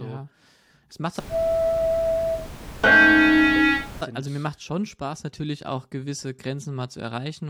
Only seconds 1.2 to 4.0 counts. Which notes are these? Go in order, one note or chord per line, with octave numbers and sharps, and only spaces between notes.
E5
G#2 A3 C#4 D#4 F#6 G6